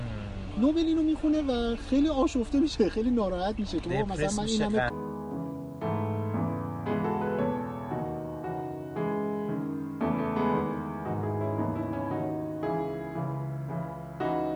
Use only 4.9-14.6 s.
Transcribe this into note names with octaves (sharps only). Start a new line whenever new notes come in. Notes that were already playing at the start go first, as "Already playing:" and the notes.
Already playing: E2 D#3 G#3 B3
F#2 C#3 E3
G#2 E3 A3
E2 C#3 E3
C#2 C#3 E3 G#3 B3
F#4 A4
G#4 B4
E2 B2 A4 C#5
D#2 D#3 D#4 F#4
F#2 C#3 E3 D#4 F#4
F#2 E3 G#3
F#2 D#3
E2 C#3 E3 A3
A3
G#3 B3
E2 D#3
G#2 D#3 D#4 F#4
E4 G#4
C#4 E4
D#2 C#3 E3 B3 D#4
C#4 E4
C#4 E4
D#2 D#3 D#4 F#4
C#2 C#3 E3 E4 G#4
C#2 C#3 E3
C#2 C#3 E3
C#2 C#3 E3 D#4 F#4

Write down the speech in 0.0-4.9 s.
نوبل اینو می‌خونه و خیلی آشفته میشه خیلی ناراحت میشه که مثلا من این همه